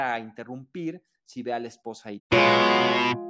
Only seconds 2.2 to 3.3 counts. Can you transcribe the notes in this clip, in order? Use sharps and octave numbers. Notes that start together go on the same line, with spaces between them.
B2 F#3 G#3 F4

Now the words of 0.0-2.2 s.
a interrumpir si ve a la esposa ahí